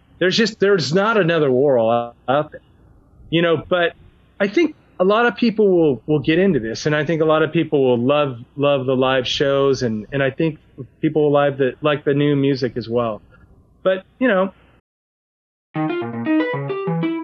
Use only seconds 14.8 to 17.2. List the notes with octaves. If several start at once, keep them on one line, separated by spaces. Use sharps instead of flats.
D#3
F4
A#2
A#2
D#4
B4
C#3
G4
E3
E4